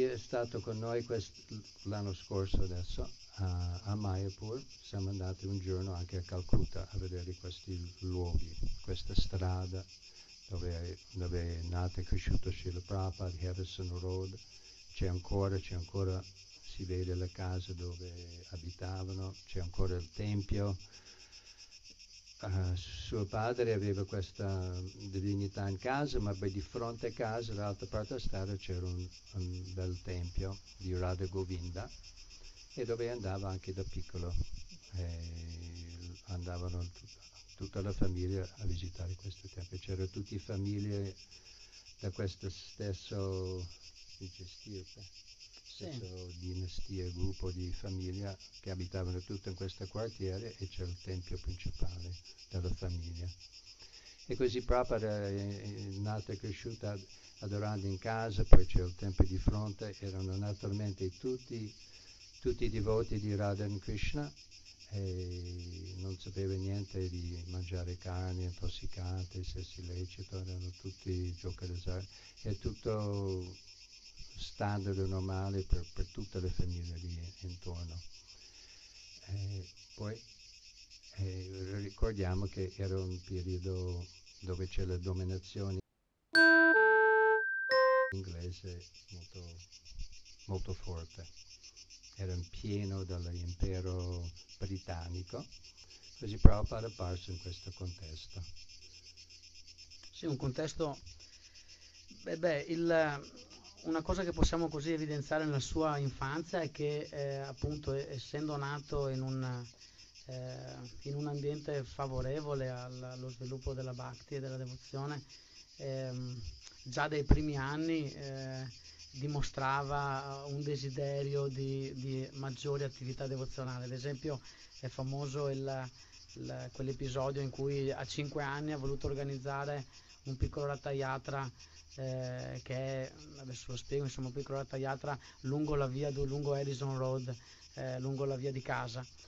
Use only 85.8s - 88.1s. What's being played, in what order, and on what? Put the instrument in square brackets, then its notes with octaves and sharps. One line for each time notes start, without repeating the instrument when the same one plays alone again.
[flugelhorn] E4 [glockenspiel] G6
[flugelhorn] A4
[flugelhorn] C5 [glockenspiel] A#6